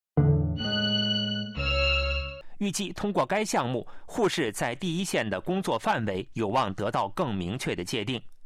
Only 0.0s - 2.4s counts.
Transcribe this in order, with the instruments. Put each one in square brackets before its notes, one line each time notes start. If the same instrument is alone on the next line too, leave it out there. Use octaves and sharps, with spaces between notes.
[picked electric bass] E2 A2 D4 [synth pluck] D3
[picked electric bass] A2 G#3 [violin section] F#6
[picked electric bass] C#2 [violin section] C#5 E6 F6